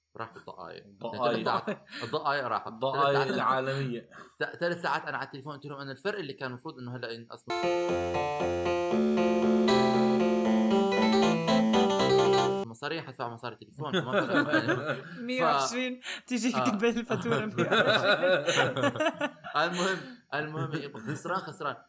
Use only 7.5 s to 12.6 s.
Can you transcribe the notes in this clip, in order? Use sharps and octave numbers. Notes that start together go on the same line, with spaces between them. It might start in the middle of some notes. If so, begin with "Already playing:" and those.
Already playing: F4 A4
F3
F2
D3
F2
F3
D2
F3
D2
C3 E4 G4
D2
F3
A2
G3
B4
A2
A4
G4
E3 D4 F4
A2 C4 E4
G3 B3 D4
D4
C2 C4 E4
G4
D4 F4
G3
G4
D4 F4